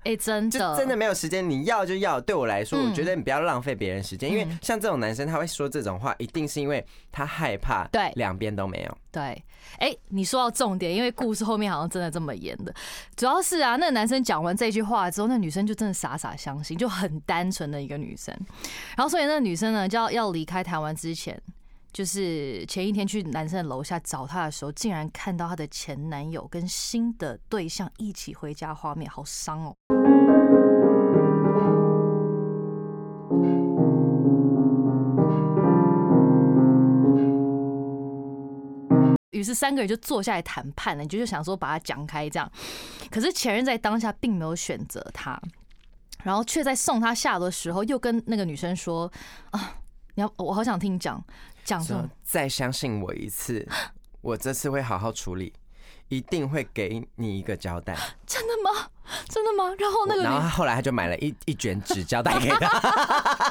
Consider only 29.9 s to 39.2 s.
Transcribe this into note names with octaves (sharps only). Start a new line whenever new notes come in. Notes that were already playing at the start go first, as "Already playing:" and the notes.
Already playing: G#3 C4
A#3 C#4
C4 D#4
G#3 C4
G3 A#3
D#3 G3
G3
G#3
D#3 G3
C#3 F3
C3 D#3
C#3
C3
C3
D#3 G3
G3
C#3 F3
C3 D#3
C3
C#3
C3 D#3